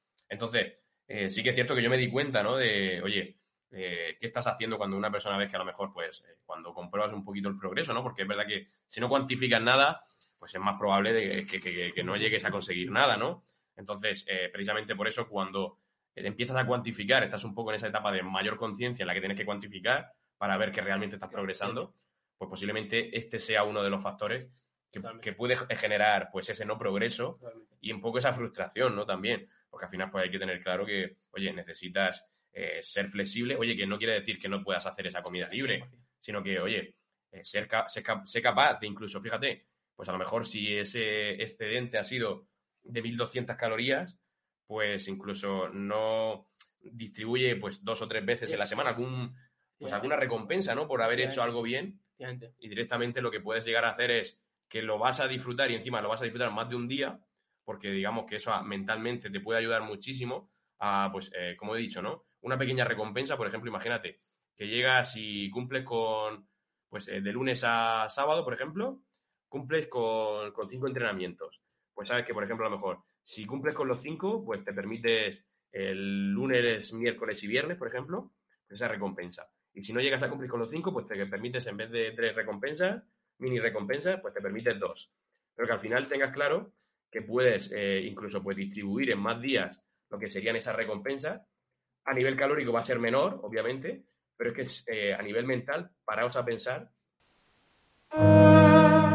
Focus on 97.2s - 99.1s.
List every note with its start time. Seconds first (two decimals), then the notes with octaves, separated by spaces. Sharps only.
98.17 G#2 E3 D#4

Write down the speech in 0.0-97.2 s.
Entonces, eh, sí que es cierto que yo me di cuenta, ¿no? De, oye, eh, ¿qué estás haciendo cuando una persona ves que a lo mejor, pues, eh, cuando compruebas un poquito el progreso, ¿no? Porque es verdad que si no cuantificas nada, pues es más probable de que, que- que- que no llegues a conseguir nada, ¿no? Entonces, precisamente por eso, cuando empiezas a cuantificar, estás un poco en esa etapa de mayor conciencia en la que tienes que cuantificar para ver que realmente estás progresando, pues posiblemente este sea uno de los factores que, puede generar pues ese no progreso Totalmente. y un poco esa frustración, ¿no? También, porque al final pues hay que tener claro que, oye, necesitas eh, ser flexible, oye, que no quiere decir que no puedas hacer esa comida libre, 100%. sino que, oye, eh, ser, ca- ser cap- ser capaz de incluso, fíjate, pues a lo mejor si ese excedente ha sido de 1200 calorías, pues incluso no distribuye pues dos o tres veces en la semana algún pues alguna recompensa, ¿no? Por haber hecho algo bien y directamente lo que puedes llegar a hacer es que lo vas a disfrutar y encima lo vas a disfrutar más de un día, porque digamos que eso ah, mentalmente te puede ayudar muchísimo a, pues, eh, como he dicho, ¿no? Una pequeña recompensa, por ejemplo, imagínate que llegas y cumples con, pues, eh, de lunes a sábado, por ejemplo, cumples con, con cinco entrenamientos. Pues sabes que, por ejemplo, a lo mejor, si cumples con los cinco, pues te permites el lunes, miércoles y viernes, por ejemplo, pues esa recompensa. Y si no llegas a cumplir con los cinco, pues te permites, en vez de tres recompensas, mini recompensas, pues te permites dos. Pero que al final tengas claro que puedes eh, incluso pues, distribuir en más días lo que serían esas recompensas. A nivel calórico va a ser menor, obviamente, pero es que eh, a nivel mental, paraos a pensar